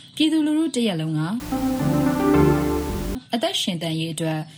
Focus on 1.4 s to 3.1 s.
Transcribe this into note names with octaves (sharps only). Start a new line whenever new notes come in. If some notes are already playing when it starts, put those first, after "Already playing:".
Already playing: A1 A2 F3 D4
C4
D2 D3 F3 D4
C4
D4
D4 G4
D2 D3 F3 F4 A4
G1 G2 G3